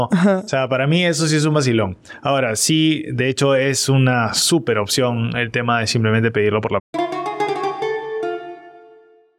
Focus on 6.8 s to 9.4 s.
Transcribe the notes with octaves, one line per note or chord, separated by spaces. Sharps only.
E4
F4
F#4
G#4
G#4
G4
F#4
G4
A4
F4